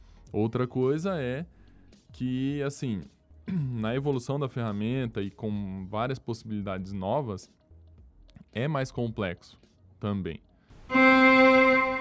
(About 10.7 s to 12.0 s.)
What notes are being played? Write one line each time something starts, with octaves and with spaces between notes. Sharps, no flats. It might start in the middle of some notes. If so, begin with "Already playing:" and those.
C4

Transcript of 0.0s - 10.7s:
Outra coisa é que, assim, na evolução da ferramenta e com várias possibilidades novas, é mais complexo também.